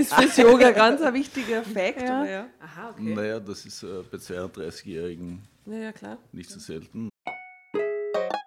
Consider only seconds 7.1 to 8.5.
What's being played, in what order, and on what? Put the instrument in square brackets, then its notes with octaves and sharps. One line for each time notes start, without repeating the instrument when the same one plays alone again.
[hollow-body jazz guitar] F#5
G#4 E5
[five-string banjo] F#3 C5 D#5
G#5 A5